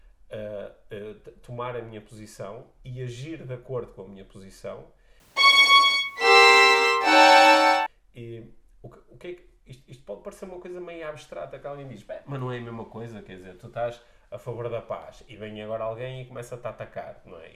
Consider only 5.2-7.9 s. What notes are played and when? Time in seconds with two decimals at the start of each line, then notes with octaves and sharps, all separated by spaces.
5.38 C#6
6.21 G4 A#4 C6 E6 B6
7.03 D#4 C#5 F#5 G5 A5 E6